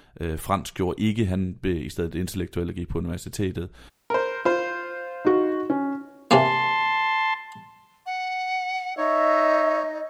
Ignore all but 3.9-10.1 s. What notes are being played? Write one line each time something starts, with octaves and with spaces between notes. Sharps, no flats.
A#4 C5
F4 C5
D#4 F#4
C#4
C3 E3 A#3 A5 C6
F#5
D#4 C#5 D#5 E5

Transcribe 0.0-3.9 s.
Øh, Frans gjorde ikke, han blev i stedet intellektuel og gik på universitetet.